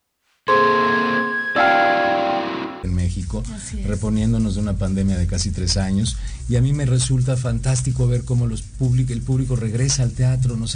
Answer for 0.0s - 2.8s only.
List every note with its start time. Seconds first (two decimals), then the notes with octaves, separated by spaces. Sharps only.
0.48 A#3 C4 G#4 A4 C5 C6 G#6
1.56 C4 E4 F#4 D5 F5 G5 E6 F6